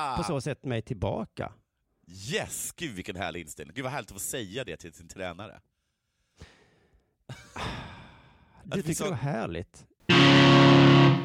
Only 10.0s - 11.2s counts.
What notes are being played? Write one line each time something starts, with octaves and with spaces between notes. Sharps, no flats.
C#3 F3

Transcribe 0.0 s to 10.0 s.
på så sätt mig tillbaka. Yes! Gud vilken härlig inställning. Gud vad härligt att få säga det till sin tränare. Du tycker det var härligt?